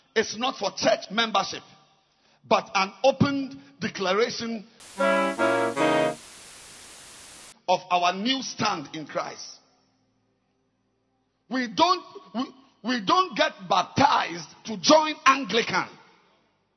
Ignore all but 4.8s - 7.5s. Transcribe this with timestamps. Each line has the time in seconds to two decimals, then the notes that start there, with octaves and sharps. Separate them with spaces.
4.98 G3 C#4 E4
5.37 A#2 A#3 C#4 E4
5.77 C#3 E3 A#3 D#4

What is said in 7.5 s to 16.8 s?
of our new stand in Christ. We don't, we, we don't get baptized to join Anglican.